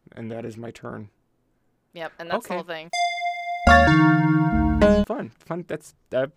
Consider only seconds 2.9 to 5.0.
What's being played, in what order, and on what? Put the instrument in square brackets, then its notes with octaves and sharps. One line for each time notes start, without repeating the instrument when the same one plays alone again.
[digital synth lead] F5
[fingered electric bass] D#2 G#3 A#3 [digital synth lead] C#5 [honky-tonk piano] F5 C#6 A6
[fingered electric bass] D3 E3 [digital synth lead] D#4
[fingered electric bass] A1 D2 A3
[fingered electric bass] D1 G1 G3 [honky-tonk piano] G#3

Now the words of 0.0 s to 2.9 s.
and that is my turn. Yep, and that's okay, the whole thing.